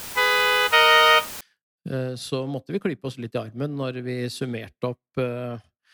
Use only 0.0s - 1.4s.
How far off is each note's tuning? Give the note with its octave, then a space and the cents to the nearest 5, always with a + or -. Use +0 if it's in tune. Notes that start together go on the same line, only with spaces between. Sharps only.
G#4 +0 B4 +15
A#4 +0 D#5 +0 F#5 +5